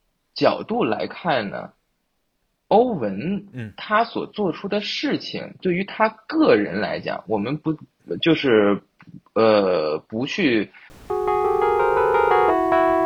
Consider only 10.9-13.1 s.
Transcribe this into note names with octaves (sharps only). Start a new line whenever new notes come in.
F#4 G#4
F#4 G#4
G4 A4
G#4 A#4
A#4 C5
A4 B4
G#4 A#4
F#4 G#4
E4 F#4
E4 F#4